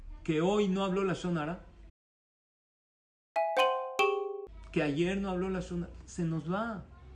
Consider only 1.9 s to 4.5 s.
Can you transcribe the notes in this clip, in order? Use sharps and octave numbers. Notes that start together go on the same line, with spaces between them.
E5 G#5
C5 F#5 G5 C6 D#7 F#7
G4 G#4 G5 C#6 E7 G7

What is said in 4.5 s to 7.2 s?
Que ayer no habló la Shonara. Se nos va.